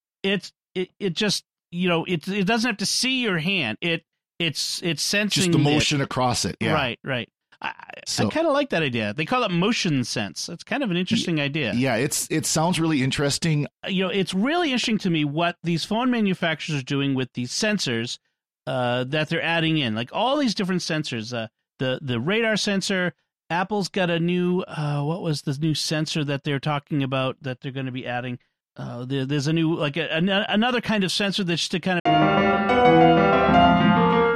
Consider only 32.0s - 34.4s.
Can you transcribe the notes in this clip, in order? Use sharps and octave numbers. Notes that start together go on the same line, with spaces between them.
D#3 F5
G3
G3
G3
B3 F#5
E3 F#5
B3 F5
G3
C4 E5
E5
F3
F5
F3
F3
A#3
A#3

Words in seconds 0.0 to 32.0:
it's it, it just you know it it doesn't have to see your hand. It it's it's sensing Just the it. motion across it. Yeah. Right, right. I, I kind of like that idea. They call it motion sense. It's kind of an interesting idea. Yeah, it's it sounds really interesting. You know, it's really interesting to me what these phone manufacturers are doing with these sensors uh, that they're adding in. Like all these different sensors. Uh, the the radar sensor. Apple's got a new. Uh, what was the new sensor that they're talking about that they're going to be adding? Uh, there, there's a new like a, an, another kind of sensor that's to kind